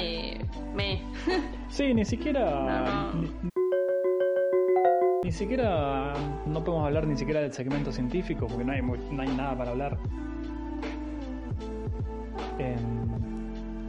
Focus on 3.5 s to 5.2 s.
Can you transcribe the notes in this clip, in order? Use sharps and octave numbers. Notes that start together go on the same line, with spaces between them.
F#4
C#5
C#5
F#4
C#5
C#5
F#4
F#4
F#5
C5 F5
F#4